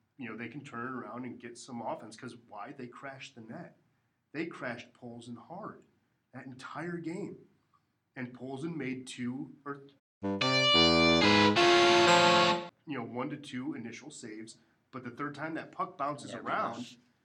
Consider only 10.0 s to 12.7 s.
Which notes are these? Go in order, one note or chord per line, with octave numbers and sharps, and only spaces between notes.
G2
C3 D5
E2
G#2 G#4 B4
A3 C#4 F4
F3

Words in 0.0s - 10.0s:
you know they can turn it around and get some offense because why they crashed the net, they crashed Polson hard that entire game, and Polson made two or